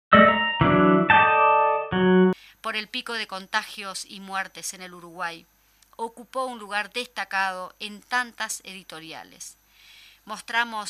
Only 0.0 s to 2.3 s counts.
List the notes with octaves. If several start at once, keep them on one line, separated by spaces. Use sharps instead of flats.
A3 D5 D#5 E6
A#5
E3 F#3 D4
A4 D5 D#5 G5 A5
F#3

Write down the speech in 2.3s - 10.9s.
por el pico de contagios y muertes en el Uruguay, ocupó un lugar destacado en tantas editoriales. Mostramos